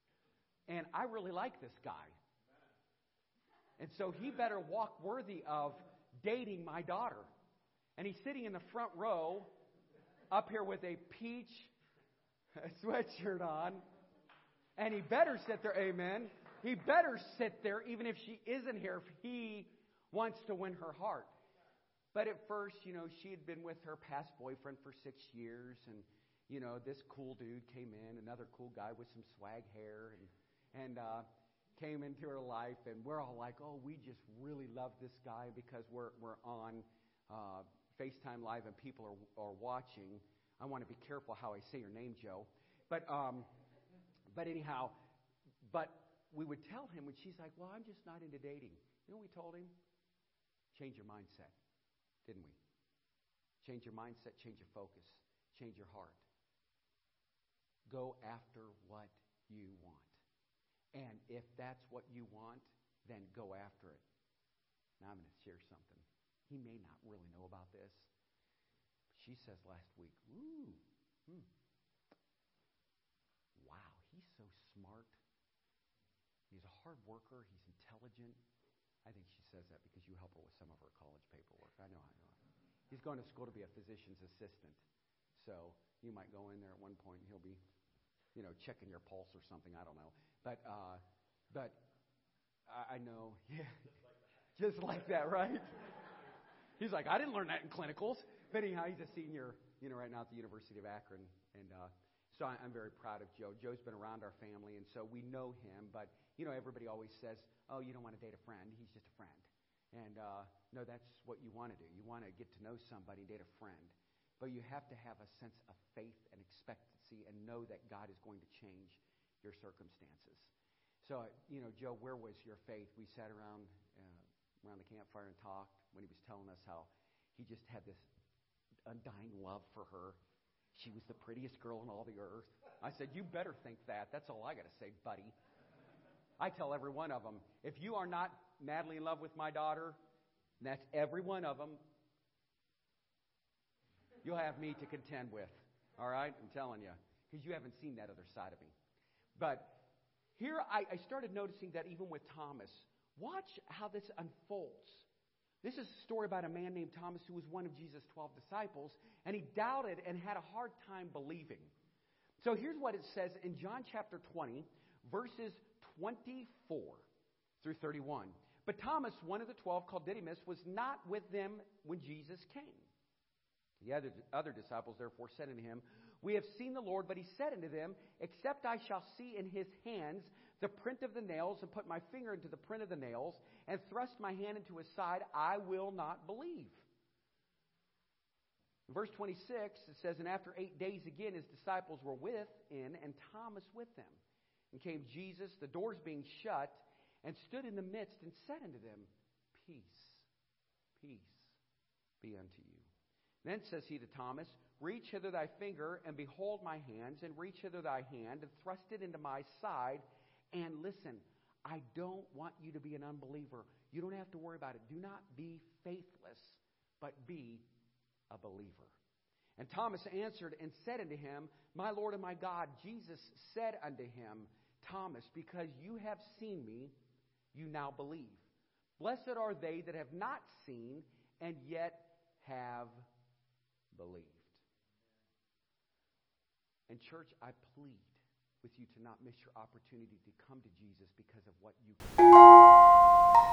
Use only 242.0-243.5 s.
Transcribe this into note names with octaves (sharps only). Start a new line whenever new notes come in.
F4 G#5
F5 C6
A#5